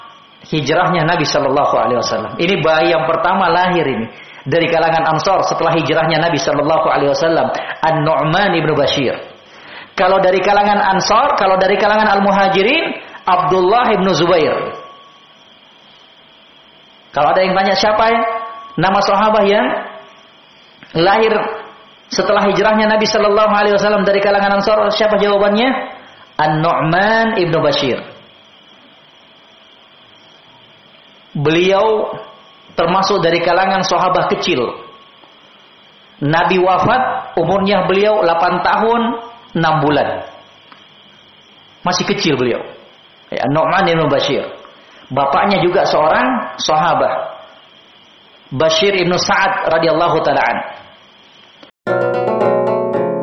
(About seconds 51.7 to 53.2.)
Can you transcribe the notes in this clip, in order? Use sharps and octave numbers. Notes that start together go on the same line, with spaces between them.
B2 F#3 F4
B3
B3
A3
B2 F#3 G#3
A3
C#3 F3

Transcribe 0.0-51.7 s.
hijrahnya Nabi Shallallahu Alaihi Wasallam. Ini bayi yang pertama lahir ini dari kalangan Ansar setelah hijrahnya Nabi Shallallahu Alaihi Wasallam. An Nu'man ibnu Bashir. Kalau dari kalangan Ansar, kalau dari kalangan Al-Muhajirin, Abdullah ibnu Zubair. Kalau ada yang tanya siapa ya? Nama sahabat yang lahir setelah hijrahnya Nabi Shallallahu Alaihi Wasallam dari kalangan Ansar, siapa jawabannya? An-Nu'man ibnu Bashir. Beliau termasuk dari kalangan sahabat kecil. Nabi wafat, umurnya beliau 8 tahun, enam bulan. Masih kecil beliau. Ya, Nu'man bin Bashir. Bapaknya juga seorang sahabat. Bashir ibnu Sa'ad radhiyallahu taala